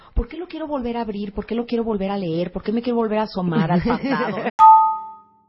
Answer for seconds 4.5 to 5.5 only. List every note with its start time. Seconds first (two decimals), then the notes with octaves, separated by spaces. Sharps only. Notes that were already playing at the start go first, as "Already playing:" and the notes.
4.59 A5 D#6